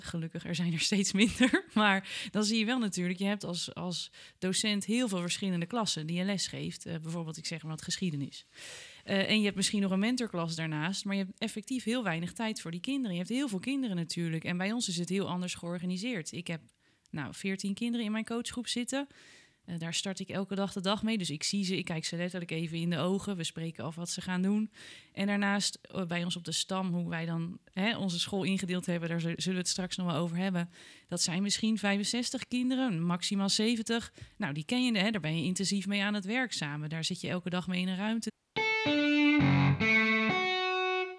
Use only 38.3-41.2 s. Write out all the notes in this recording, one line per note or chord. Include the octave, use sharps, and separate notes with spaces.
A4
D4
F#2 C#3
A3
F#4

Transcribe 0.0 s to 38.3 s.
Gelukkig, er zijn er steeds minder. Maar dan zie je wel natuurlijk, je hebt als, als docent heel veel verschillende klassen die je les geeft. Eh, bijvoorbeeld, ik zeg maar wat geschiedenis. Uh, en je hebt misschien nog een mentorklas daarnaast, maar je hebt effectief heel weinig tijd voor die kinderen. Je hebt heel veel kinderen natuurlijk. En bij ons is het heel anders georganiseerd. Ik heb nou 14 kinderen in mijn coachgroep zitten. Uh, daar start ik elke dag de dag mee. Dus ik zie ze, ik kijk ze letterlijk even in de ogen. We spreken af wat ze gaan doen. En daarnaast uh, bij ons op de stam, hoe wij dan hè, onze school ingedeeld hebben, daar zullen we het straks nog wel over hebben. Dat zijn misschien 65 kinderen, maximaal 70. Nou, die ken je, hè, daar ben je intensief mee aan het werk samen. Daar zit je elke dag mee in een ruimte.